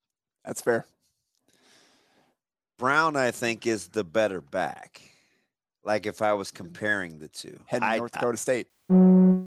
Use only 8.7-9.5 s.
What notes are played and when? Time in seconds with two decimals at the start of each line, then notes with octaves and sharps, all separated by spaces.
8.89 F#3